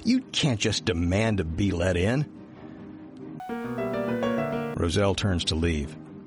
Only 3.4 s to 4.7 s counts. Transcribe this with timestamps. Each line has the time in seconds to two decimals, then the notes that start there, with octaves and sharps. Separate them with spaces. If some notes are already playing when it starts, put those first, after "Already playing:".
Already playing: F#5
3.49 A#3
3.64 B2
3.78 G3 E5
3.93 A#3 D5
4.08 A#2 B4
4.23 A#3 C#5
4.38 D3 E5
4.52 A#3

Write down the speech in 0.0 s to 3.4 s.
You can't just demand to be let in.